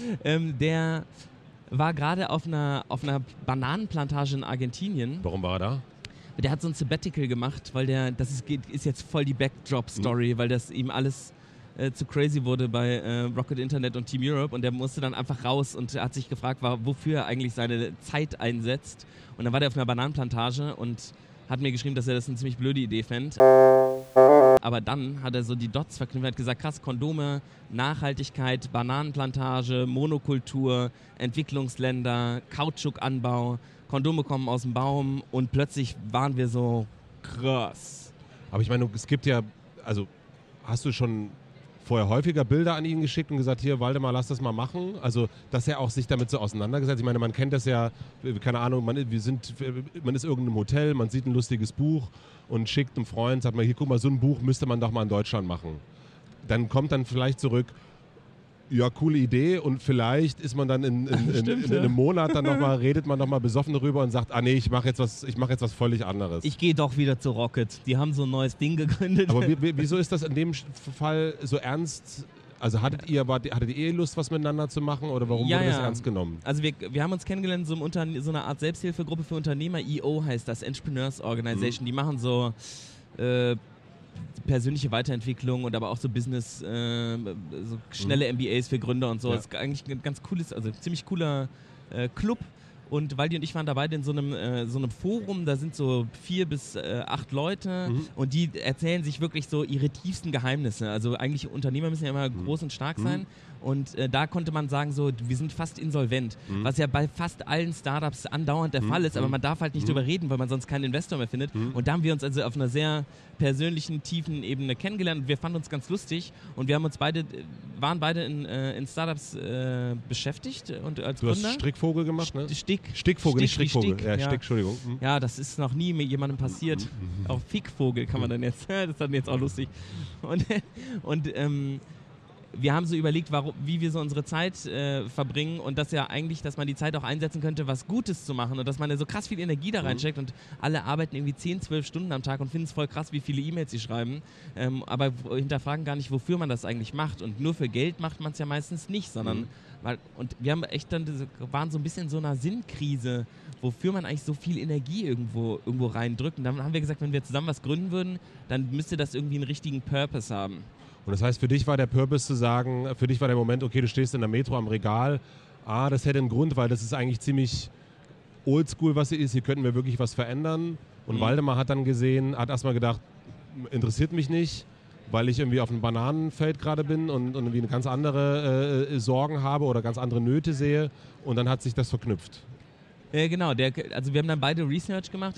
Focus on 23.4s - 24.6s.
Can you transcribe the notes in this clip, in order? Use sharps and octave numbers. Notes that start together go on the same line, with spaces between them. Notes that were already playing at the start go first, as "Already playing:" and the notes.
Already playing: C3
C3
D3
C3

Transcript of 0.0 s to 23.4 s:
Ähm, der war gerade auf einer, auf einer Bananenplantage in Argentinien. Warum war er da? Der hat so ein Sabbatical gemacht, weil der, das ist, ist jetzt voll die Backdrop-Story, mhm. weil das ihm alles äh, zu crazy wurde bei äh, Rocket Internet und Team Europe und der musste dann einfach raus und hat sich gefragt, war, wofür er eigentlich seine Zeit einsetzt. Und dann war der auf einer Bananenplantage und hat mir geschrieben, dass er das eine ziemlich blöde Idee fände.